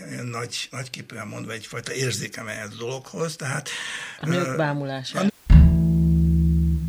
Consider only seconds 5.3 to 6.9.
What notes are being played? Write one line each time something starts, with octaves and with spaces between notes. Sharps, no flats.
D2 E3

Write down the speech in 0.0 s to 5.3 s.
nagy, nagy képűen mondva, egyfajta érzékem ehhez a dologhoz, tehát a nők bámulásához.